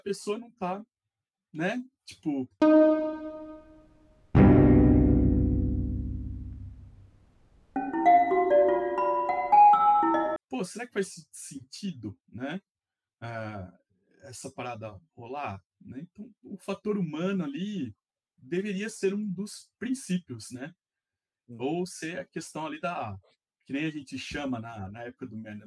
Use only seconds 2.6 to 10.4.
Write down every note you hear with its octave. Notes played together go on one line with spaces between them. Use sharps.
D#4
F#1 C2 G2 B2
C#4
E4
F5
F#4
D5
F4
B5
F#5
G#5
E6
E4
D#5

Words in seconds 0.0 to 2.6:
pessoa não está, né? Tipo,